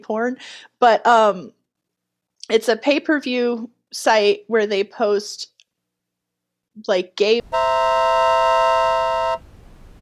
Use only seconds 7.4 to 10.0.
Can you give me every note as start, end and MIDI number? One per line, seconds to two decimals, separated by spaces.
7.53 9.34 72
7.53 9.34 76
7.53 9.34 82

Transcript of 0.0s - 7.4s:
porn. But um it's a pay-per-view site where they post like gay